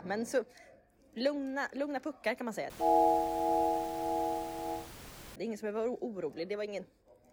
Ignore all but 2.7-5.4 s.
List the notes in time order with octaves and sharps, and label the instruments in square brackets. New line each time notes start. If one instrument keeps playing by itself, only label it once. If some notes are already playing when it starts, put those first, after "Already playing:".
[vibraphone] E4 A#4 E5 F#5 G#5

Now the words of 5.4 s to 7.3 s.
Det är ingen som behöver vara orolig. Det var ingen...